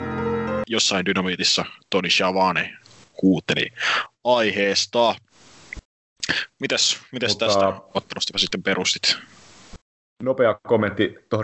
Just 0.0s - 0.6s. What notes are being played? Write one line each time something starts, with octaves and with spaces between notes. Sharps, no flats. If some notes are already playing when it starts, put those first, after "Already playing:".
Already playing: F1 F2 D#3 A#4
A#4
C5